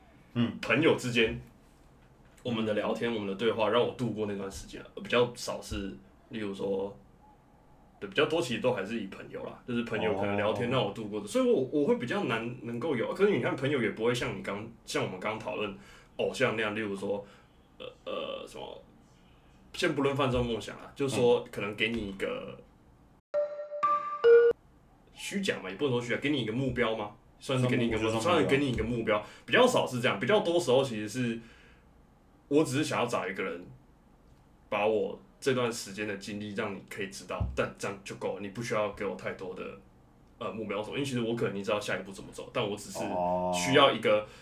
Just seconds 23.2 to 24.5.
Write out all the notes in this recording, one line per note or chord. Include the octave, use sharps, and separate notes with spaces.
D5
D6
A#4